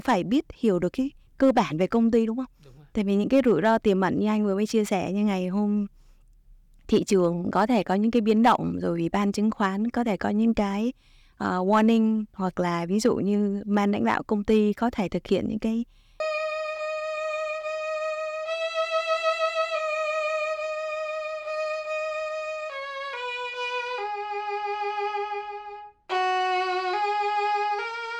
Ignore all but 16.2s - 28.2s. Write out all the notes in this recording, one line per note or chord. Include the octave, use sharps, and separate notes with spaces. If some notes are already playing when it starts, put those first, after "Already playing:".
Already playing: D#5
D#5
D#5
E5
D#5
D#5
D#5
D#5
C#5
B4
B4
G#4
F#4
G#4
A#4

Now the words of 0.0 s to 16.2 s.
phải biết hiểu được cái cơ bản về công ty đúng không? Tại vì những cái rủi ro tiềm ẩn như anh vừa mới chia sẻ như ngày hôm thị trường có thể có những cái biến động rồi ủy ban chứng khoán có thể có những cái uh, warning hoặc là ví dụ như ban lãnh đạo công ty có thể thực hiện những cái